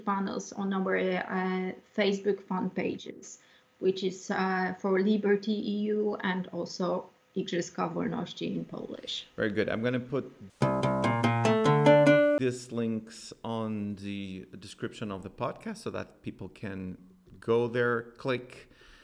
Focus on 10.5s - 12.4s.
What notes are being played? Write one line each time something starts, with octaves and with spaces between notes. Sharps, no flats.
C2
C2
A#2
A#2
A3
D3
D4
D4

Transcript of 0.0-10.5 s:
panels on our uh, Facebook fan pages, which is uh, for Liberty EU and also Igrzyska Wolności in Polish. Very good. I'm going to put